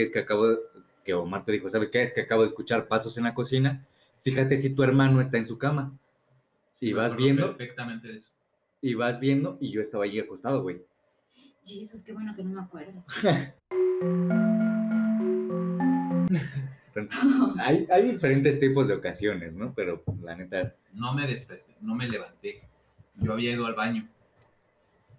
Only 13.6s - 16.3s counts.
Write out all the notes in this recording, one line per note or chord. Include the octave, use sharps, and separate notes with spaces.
F#4
F3
A3
A3
A3
F#4
F3
C4
F3